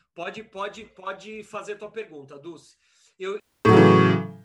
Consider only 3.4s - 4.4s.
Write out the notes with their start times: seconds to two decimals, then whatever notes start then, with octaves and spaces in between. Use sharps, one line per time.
3.65 A2
3.69 F#3
3.73 C#3
3.77 E3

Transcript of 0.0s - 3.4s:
Pode pode pode fazer tua pergunta, Dulce. Eu,